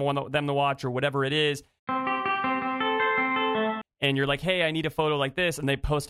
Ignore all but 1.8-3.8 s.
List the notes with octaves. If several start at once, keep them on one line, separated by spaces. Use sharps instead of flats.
C4
G4
G4
C4
C4
A4
C5
C4
A4
A3